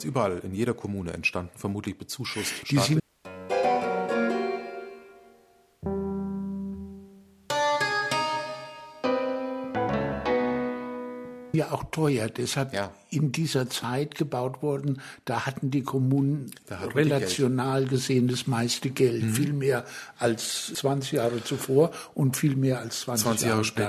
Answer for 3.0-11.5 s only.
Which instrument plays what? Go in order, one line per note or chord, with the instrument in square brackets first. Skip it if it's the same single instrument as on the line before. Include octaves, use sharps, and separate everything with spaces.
[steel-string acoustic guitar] F#2
G4 B4 C5 F5 G5 G#5
E2 G3 B4 F#5 G5
F#3 A#4
A#3 F4 A#4 C#5
F#4 G4 F5
[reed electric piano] E2 G3
[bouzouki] D4
G#4
D#4
[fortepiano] C4 [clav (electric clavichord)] B4 D5 D#5
[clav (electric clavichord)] A2 [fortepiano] B4 F#5
[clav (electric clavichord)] C#2 A3 [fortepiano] C#5
[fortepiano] B3 G#5 [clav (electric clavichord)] D#4 F#4 B4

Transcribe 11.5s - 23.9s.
ja auch teuer, deshalb ja. in dieser Zeit gebaut worden. Da hatten die Kommunen relational gesehen das meiste Geld, mhm. viel mehr als 20 Jahre zuvor und viel mehr als 20, 20 Jahre, Jahre später,